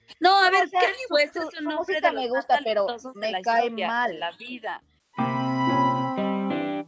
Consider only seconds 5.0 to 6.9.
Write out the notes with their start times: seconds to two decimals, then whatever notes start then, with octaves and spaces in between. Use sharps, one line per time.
5.18 C3 A#3 C4 G5 B5 D6
5.67 A#2 C#4
6.18 G3 D#5
6.50 E3 D4 G4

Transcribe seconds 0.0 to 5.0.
No, a ver, o sea, Kanye West su- es un hombre de me gusta, pero me la cae historia, mal. la vida.